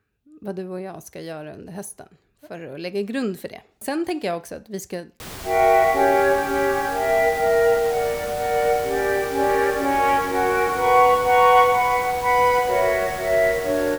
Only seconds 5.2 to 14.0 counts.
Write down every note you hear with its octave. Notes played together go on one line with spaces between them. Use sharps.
F#4 A#4 E5 G5
C#4 G4 C#5
C#4 G4 C#5
A#4 E5 G5
A#4 E5 G5
A#4 D5 F#5
A#4 D5 F#5
C#4 G4 A#4 D5
C#4 G4 A#4 D5
C#4 F#4 A#4
C#4 F#4 A#4
B4 F#5 A#5 C#6
B4 F#5 A#5 C#6
B4 F#5 B5
B4 F#5 B5
F#4 A#4 C#5 E5
F#4 A#4 C#5 E5
D4 F#4 A#4 C#5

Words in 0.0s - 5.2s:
vad du och jag ska göra under hösten för att lägga grund för det. Sen tänker jag också att vi ska